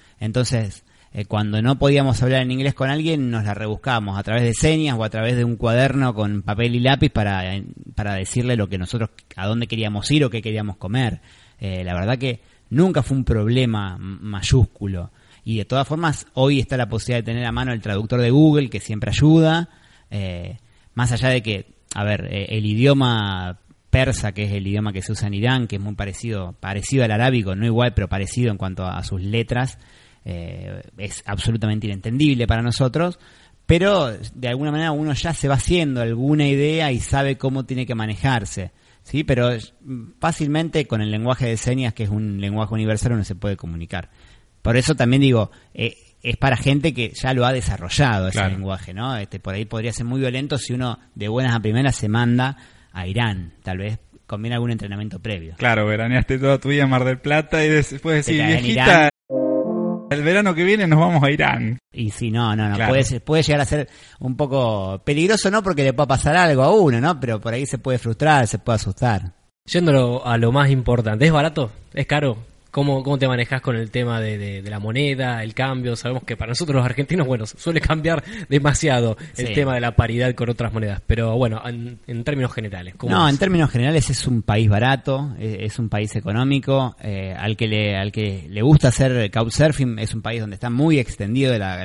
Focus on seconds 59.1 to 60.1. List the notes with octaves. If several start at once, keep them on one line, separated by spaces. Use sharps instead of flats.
C3 D#4 C5
F3 A3